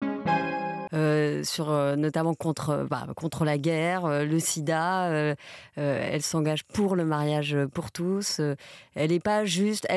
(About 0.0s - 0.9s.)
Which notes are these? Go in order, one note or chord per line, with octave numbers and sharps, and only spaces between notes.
G#3 C#4
E3 G3 C#4 C5 G#5 D#7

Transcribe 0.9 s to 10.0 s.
sur notamment contre bah, contre la guerre, le SIDA. elle s'engage pour le mariage pour tous. elle n'est pas juste.